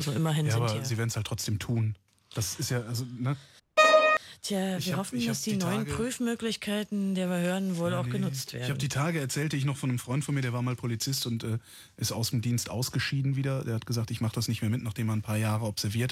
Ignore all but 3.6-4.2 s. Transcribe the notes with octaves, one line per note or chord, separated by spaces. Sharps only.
D#5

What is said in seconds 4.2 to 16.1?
Tja, ich wir hab- hoffen, dass die, die neuen Tage- Prüfmöglichkeiten der Behörden wohl auch Nee. genutzt werden. Ich habe die Tage erzählte ich noch von einem Freund von mir, der war mal Polizist und äh, ist aus dem Dienst ausgeschieden wieder. Der hat gesagt, ich mache das nicht mehr mit, nachdem er ein paar Jahre observiert